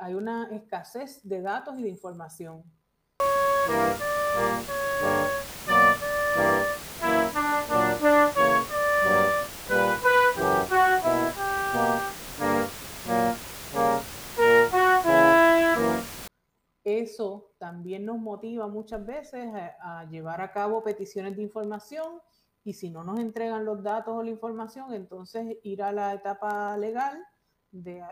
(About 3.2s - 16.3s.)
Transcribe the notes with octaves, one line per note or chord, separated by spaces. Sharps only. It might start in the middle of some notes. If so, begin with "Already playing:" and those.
Already playing: C#5
G2 E3 A#3
D5
A#2 G3 A#3
C#5
G2 D3 G3 A#3
B2 F#3 A#3 D5
D5
G2 E3 A#3
F#2 E3 A#3 E4
D4
A#2 F#3 A#3 D4
D4
C#3 E3 A#3 C#5
D5
G2 F#3 A#3
A#2 G3 A#3 B4
B4
F#2 C#3 E3 G4
F#4
B2 A#3 E4
G4
B2 A#3
G2 D3 A#3
A#2 F#3 A#3
C#3 G3 A#3
A#2 A#3 A#4
F#4
C#3 E3 A#3 E4
F#2 E3 A#3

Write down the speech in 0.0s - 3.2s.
hay una escasez de datos y de información